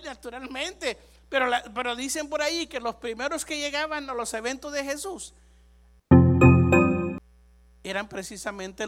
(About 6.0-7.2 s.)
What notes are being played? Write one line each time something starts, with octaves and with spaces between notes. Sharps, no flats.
F2 C3 F3
F2 C3 F3 D#6
G2 F3 C4 D#6